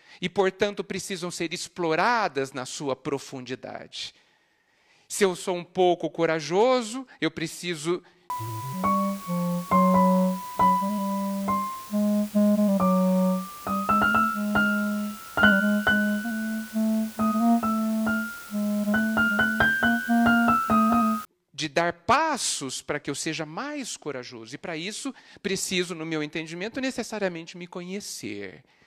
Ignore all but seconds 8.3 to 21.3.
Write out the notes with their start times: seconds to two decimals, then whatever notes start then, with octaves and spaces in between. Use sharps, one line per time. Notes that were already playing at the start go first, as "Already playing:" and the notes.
Already playing: B5
8.40 A2
8.47 A#2
8.51 A2
8.63 C3
8.73 F#3
8.84 G3 C#6
9.28 F3
9.71 F#3 C6
9.94 B5
10.59 F#3 B5
10.82 G3
10.90 G#3
10.98 G3
11.48 C6
11.92 G#3
12.35 G#3
12.57 G#3
12.68 G3
12.79 F#3 D6
13.67 G3 D#6
13.89 G#3 E6
14.02 G#3 F6
14.11 A3 E6
14.34 G#3
14.55 F6
15.37 F6
15.42 G#3 F#6
15.52 G3
15.61 G#3
15.87 G#3 F#6
16.25 A#3
16.31 A3
16.74 A3
17.19 A3 D#6
17.33 A3
17.40 A#3
17.62 A3 E6
18.07 F6
18.51 G#3
18.86 G#3
18.94 A3 F#6
19.17 F6
19.30 G#3
19.38 A3 F#6
19.60 G6
19.82 A#3 F#6
20.09 A#3
20.26 F6
20.48 E6
20.70 A3 D#6
20.90 A#3 D#6
21.02 A3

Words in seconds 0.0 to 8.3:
e, portanto, precisam ser exploradas na sua profundidade. Se eu sou um pouco corajoso, eu preciso